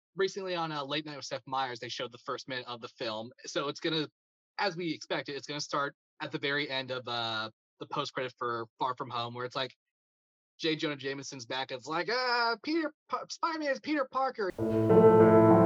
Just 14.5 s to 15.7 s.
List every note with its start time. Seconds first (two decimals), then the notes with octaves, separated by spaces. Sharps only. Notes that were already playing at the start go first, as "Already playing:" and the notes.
14.58 A2
14.90 F3 A3
15.20 A2
15.51 F3